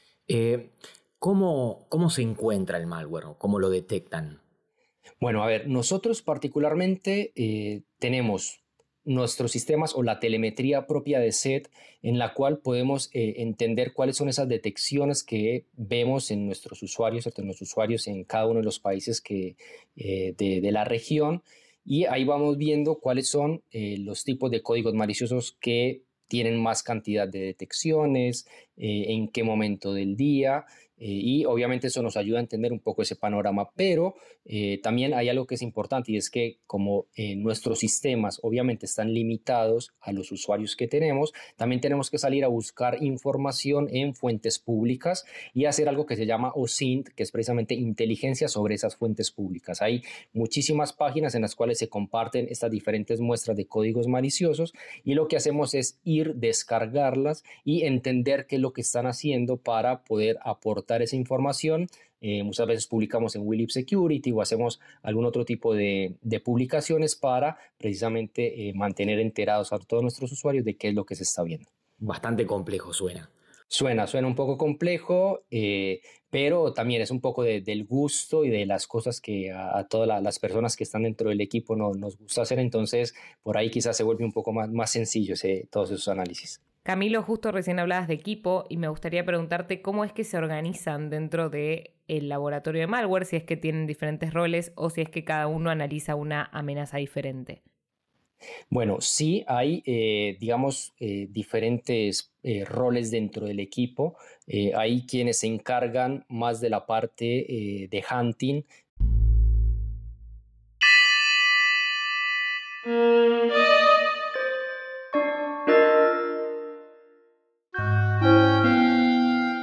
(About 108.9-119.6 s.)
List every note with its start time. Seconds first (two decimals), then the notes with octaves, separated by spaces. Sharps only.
109.00 A1
110.81 D6 A6 B6 D#7 E7 F#7
112.86 A#3
113.51 D5 D#5
114.34 C5 A6
115.13 D4 D5 C#6
115.67 D4 F4 A#4 D#5 E6 A6
117.74 G#2 F#4 G6
118.21 C#4 E4 C5 G5
118.64 B3 F5 G5